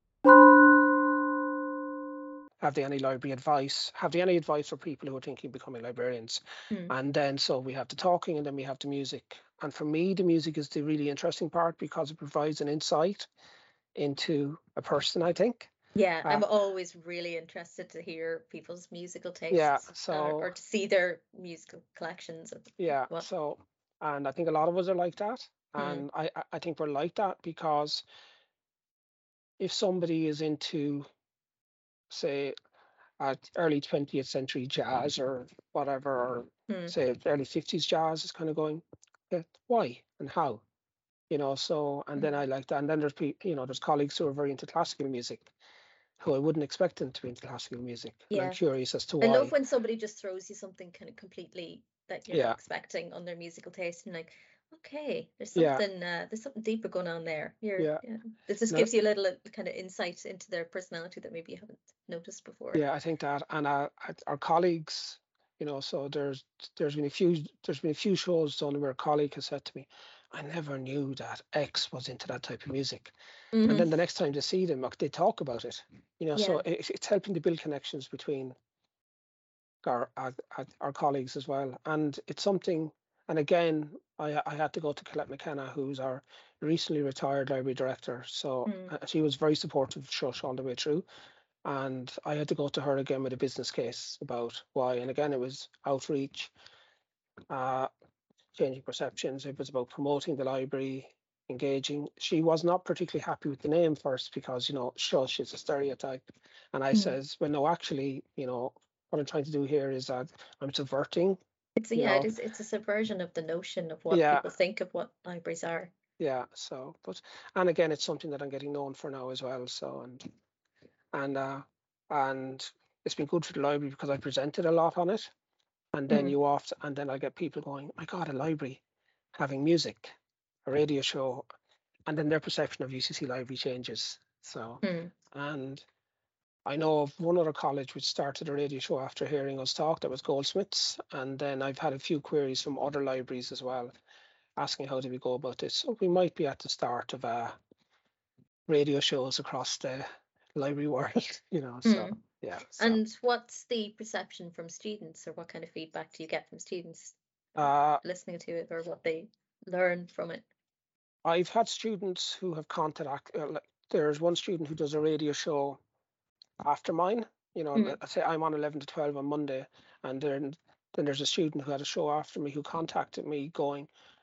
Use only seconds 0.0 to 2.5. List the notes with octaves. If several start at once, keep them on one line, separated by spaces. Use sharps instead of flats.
D4 C5 B5 C6 F#6